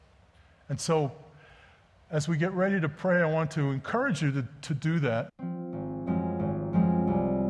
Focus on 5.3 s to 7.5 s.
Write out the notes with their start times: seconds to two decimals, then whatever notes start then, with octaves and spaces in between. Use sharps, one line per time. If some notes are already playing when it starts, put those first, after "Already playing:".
5.39 F3 C4
5.73 G#1
6.06 F#2 F3 G#3 C4
6.39 G#1
6.73 F#2 F3 G#3 C4
7.07 C2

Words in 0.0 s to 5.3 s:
And so, as we get ready to pray, I want to encourage you to, to do that.